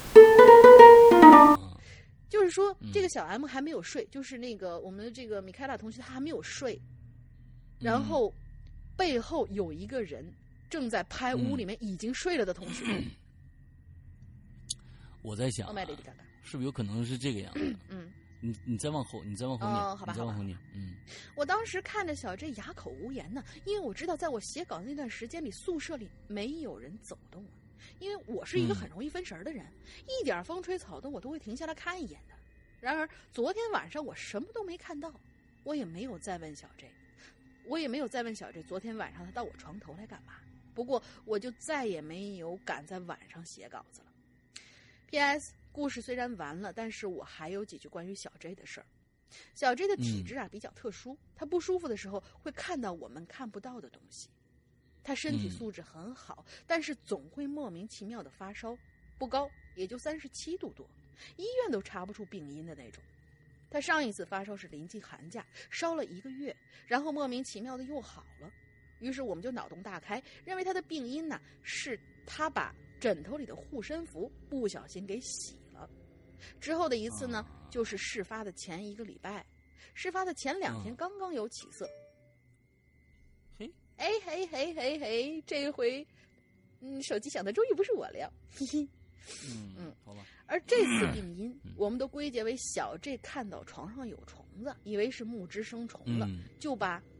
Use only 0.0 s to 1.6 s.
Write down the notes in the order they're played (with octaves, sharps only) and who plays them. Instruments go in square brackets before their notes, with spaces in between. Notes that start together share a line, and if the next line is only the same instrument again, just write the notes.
[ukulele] A4
B4
A#4
B4
A#4
F4
D#4
D4